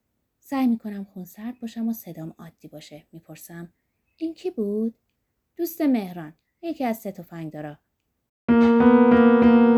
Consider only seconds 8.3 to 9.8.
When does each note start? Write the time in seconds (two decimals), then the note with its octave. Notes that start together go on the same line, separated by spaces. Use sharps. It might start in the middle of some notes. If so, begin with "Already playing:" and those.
8.48 A#3
8.80 B3
9.11 A#3
9.42 A#3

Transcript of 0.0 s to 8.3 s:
سعی می‌کنم خونسرد باشم و صدام عادی باشه. می‌پرسم این کی بود؟ دوست مهران یکی از سه تفنگدارا